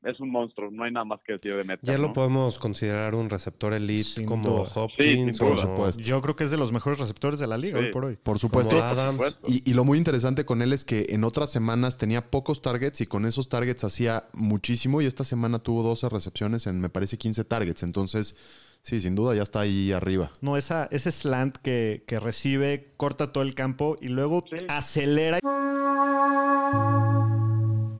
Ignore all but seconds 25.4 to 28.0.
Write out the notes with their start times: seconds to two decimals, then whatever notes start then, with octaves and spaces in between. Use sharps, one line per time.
25.43 C#4
26.73 A2